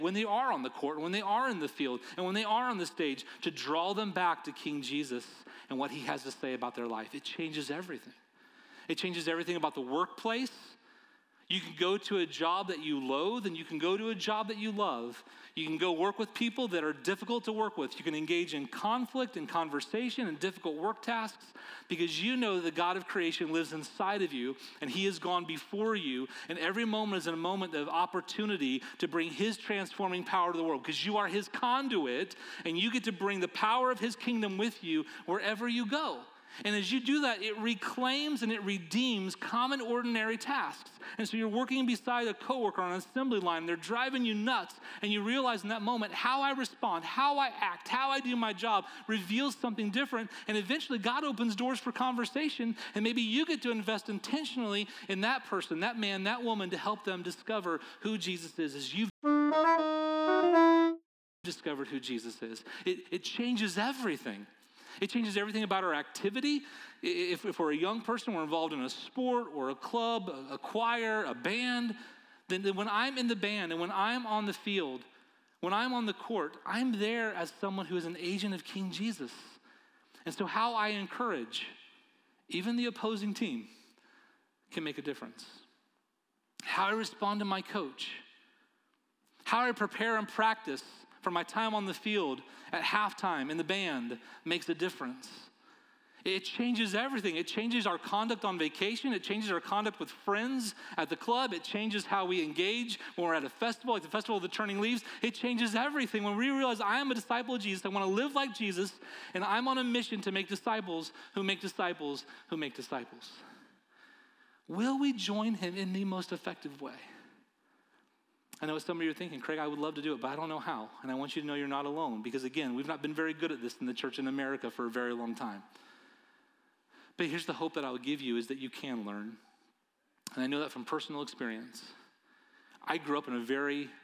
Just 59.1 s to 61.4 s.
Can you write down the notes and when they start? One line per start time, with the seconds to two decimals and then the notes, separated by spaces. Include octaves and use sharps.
59.25 D4
59.51 D#4
59.64 E4
59.77 D#4
60.26 F#4
60.40 F4
60.53 E4